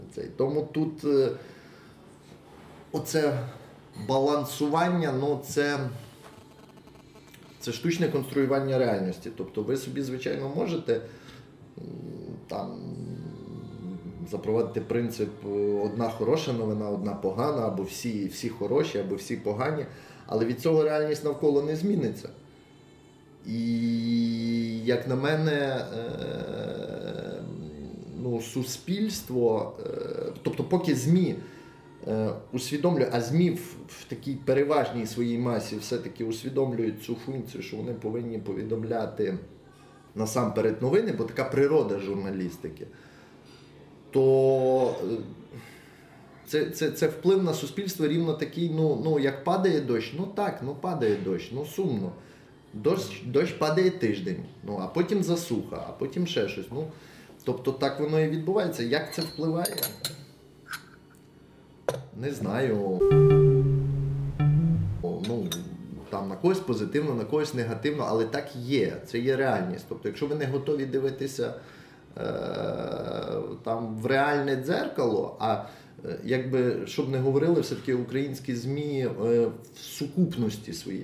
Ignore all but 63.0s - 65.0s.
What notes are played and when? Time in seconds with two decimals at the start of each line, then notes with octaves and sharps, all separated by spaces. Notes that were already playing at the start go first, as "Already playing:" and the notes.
Already playing: G4
63.11 D3
63.30 D3
63.48 C#3
64.40 D3
64.58 E3
64.76 G2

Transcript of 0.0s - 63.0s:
це. Тому тут. Е, оце балансування, ну це. Це штучне конструювання реальності. Тобто ви собі, звичайно, можете там запровадити принцип е, одна хороша новина, одна погана, або всі всі хороші, або всі погані, але від цього реальність навколо не зміниться. І, як на мене, е, ну, суспільство, е, тобто, поки ЗМІ усвідомлює, а ЗМІ в, в такій переважній своїй масі все-таки усвідомлюють цю функцію, що вони повинні повідомляти насамперед новини, бо така природа журналістики то е, це це, це вплив на суспільство рівно такий, ну, ну як падає дощ, ну так, ну падає дощ, ну сумно. Дощ дощ падає тиждень, ну, а потім засуха, а потім ще щось. Ну, Тобто так воно і відбувається. Як це впливає? Не знаю.